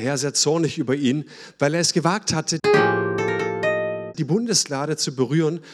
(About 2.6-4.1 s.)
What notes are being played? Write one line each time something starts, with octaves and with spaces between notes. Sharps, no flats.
G#4
A2 F3 A#3 G4
A4
A#4
A4
D#5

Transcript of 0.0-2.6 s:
Herr sehr zornig über ihn, weil er es gewagt hatte,